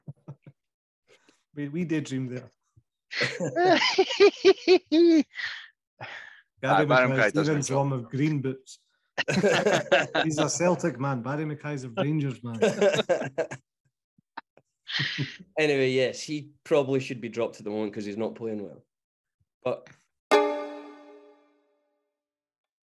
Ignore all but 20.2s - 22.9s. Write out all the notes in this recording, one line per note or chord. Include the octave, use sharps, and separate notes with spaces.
D4 G#4 D5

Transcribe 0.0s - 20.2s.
We, we daydreamed there. Gary Barrie McKay Mackay does Stevens, make the one green boots. He's a Celtic man. Barrie McKay's a Rangers man. anyway, yes, he probably should be dropped at the moment because he's not playing well. But